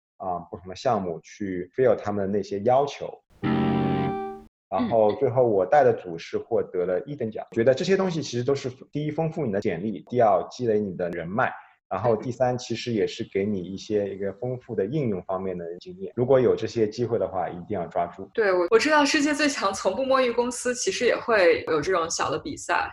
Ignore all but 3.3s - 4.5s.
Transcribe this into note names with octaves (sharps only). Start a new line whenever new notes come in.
C#2 F#2 A3 D#4 G4